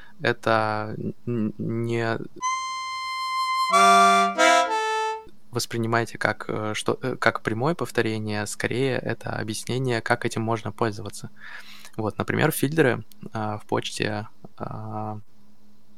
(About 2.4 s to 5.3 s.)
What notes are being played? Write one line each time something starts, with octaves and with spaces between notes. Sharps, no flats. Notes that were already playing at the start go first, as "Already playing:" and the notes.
C6
G3 F5 D6
C4 E4 F5
A4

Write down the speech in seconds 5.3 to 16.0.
воспринимайте как, э, что, э, как прямое повторение, скорее это объяснение, как этим можно пользоваться. Вот, например, фильтры а, в почте а,